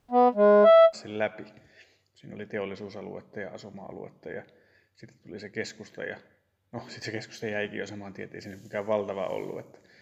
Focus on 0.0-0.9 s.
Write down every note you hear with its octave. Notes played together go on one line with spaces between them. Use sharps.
B3
G#3
E5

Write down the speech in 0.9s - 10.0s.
sen läpi. Siinä oli teollisuusaluetta ja asuma-aluetta ja sitten tuli se keskusta ja no sitten se keskusta jäikin jo saman tien, ei sinne mikään valtava ollut. Että,